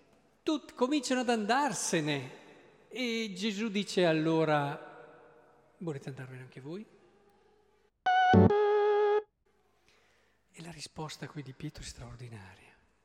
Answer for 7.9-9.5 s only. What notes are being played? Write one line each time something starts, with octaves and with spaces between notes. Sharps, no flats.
F#5
G2 F#3 A3
G#4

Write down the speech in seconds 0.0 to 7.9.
tutti cominciano ad andarsene. E Gesù dice allora, volete andarvene anche voi?